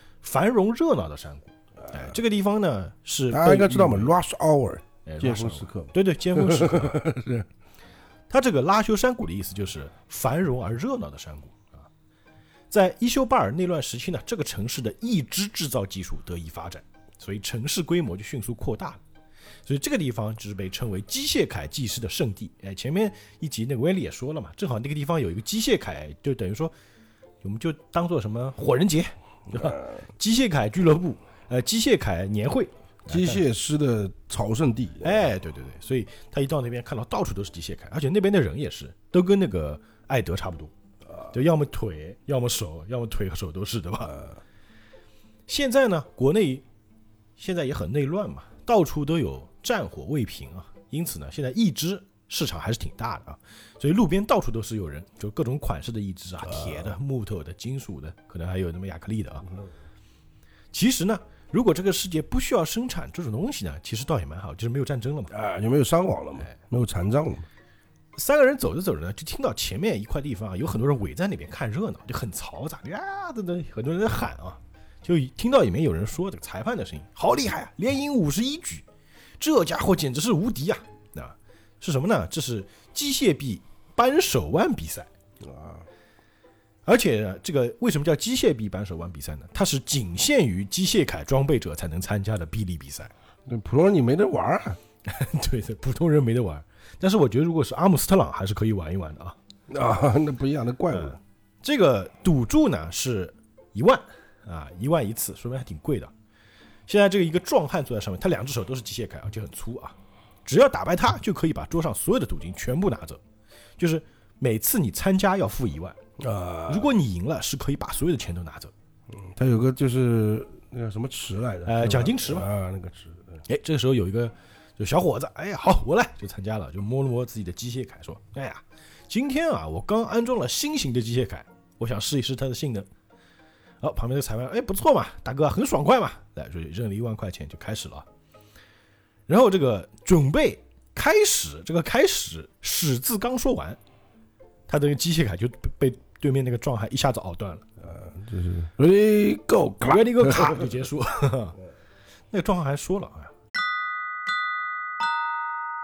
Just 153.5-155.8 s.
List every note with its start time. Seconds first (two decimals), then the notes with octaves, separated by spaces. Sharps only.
153.55 D#6 F#6 B6
154.27 D#6 F#6 B6
155.00 A#5 D#6 F#6